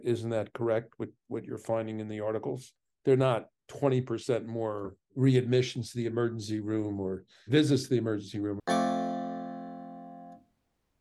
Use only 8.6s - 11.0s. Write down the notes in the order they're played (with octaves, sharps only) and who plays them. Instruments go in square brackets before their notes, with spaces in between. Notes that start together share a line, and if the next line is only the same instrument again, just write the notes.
[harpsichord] F2 A3 C#6 D6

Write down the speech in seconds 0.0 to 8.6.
Isn't that correct with what you're finding in the articles? They're not 20% more readmissions to the emergency room or visits to the emergency room